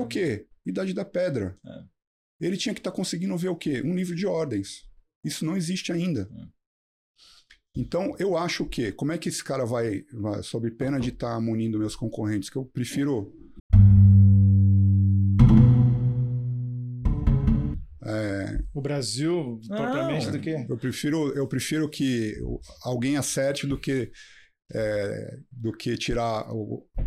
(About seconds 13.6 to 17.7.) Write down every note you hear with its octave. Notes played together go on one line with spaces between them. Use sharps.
G2
B2
A2
B2
D3
C#3
D3